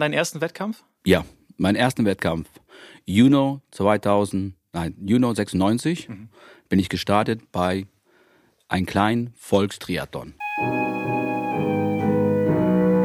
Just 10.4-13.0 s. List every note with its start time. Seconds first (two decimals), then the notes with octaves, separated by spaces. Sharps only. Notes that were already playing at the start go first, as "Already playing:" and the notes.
Already playing: G#5
10.58 B2 G3 C4 D#4
11.04 B2 G3 C4 D#4
11.52 G#2 D#3 G#3 B3 G5
11.98 G#2 D#3 G#3 B3 B4
12.46 B1 B2 B3 D#4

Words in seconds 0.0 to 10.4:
deinen ersten Wettkampf? Ja, meinen ersten Wettkampf. Juno 2000, nein, Juno 96 mhm. bin ich gestartet bei einem kleinen Volkstriathlon.